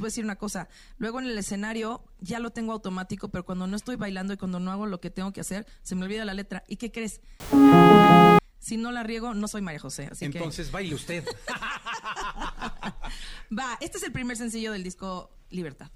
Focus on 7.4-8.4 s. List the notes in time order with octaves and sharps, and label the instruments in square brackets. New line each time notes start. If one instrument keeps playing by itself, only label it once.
[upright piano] C#4 [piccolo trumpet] G#4
[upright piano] F3
G#3
F3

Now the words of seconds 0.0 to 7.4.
voy a decir una cosa? Luego en el escenario ya lo tengo automático, pero cuando no estoy bailando y cuando no hago lo que tengo que hacer, se me olvida la letra. ¿Y qué crees?